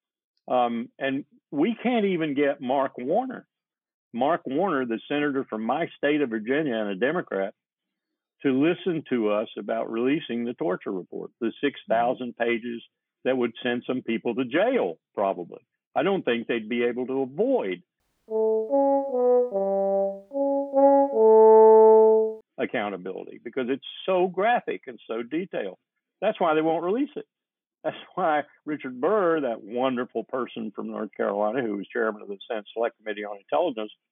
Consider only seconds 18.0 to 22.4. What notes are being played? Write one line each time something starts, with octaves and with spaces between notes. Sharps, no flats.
A3
C#4
B3
G3
C#4
C#4
A3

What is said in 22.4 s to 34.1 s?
accountability because it's so graphic and so detailed. That's why they won't release it. That's why Richard Burr, that wonderful person from North Carolina who was chairman of the Senate Select Committee on Intelligence,